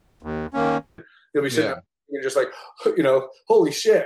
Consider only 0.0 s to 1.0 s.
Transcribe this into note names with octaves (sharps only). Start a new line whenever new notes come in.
D#2
D#3 A#3 C#4